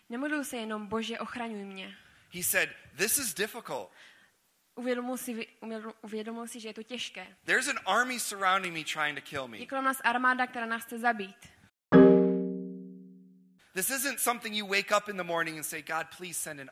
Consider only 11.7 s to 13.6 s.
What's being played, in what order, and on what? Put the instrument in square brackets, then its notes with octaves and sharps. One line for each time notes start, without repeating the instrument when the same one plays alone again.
[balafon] E3 F#3 C4 G4 A#4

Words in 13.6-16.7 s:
This isn't something you wake up in the morning and say, God, please send an